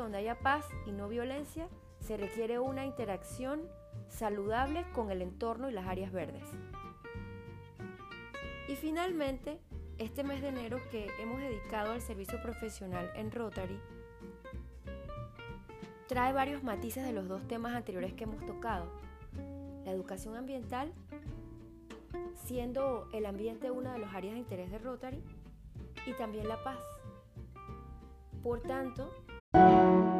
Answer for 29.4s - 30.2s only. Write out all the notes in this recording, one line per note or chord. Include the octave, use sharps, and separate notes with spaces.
F#3 A3 E4 F#5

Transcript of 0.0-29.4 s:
donde haya paz y no violencia, se requiere una interacción saludable con el entorno y las áreas verdes. Y finalmente, este mes de enero que hemos dedicado al servicio profesional en Rotary, trae varios matices de los dos temas anteriores que hemos tocado. La educación ambiental, siendo el ambiente una de las áreas de interés de Rotary, y también la paz. Por tanto,